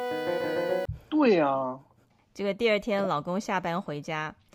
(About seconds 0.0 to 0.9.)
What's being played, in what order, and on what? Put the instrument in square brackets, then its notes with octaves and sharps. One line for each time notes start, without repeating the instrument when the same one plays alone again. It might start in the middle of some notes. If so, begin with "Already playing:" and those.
Already playing: [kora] B3 [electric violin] B4
[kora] D#3
F3
D#3 F3
F3
F#3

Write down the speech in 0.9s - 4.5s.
对呀。结果第二天，老公下班回家，